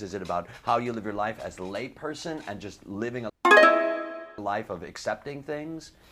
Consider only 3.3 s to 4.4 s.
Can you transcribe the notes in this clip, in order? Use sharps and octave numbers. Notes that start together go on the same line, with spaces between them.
F4
G#4
D#5
E4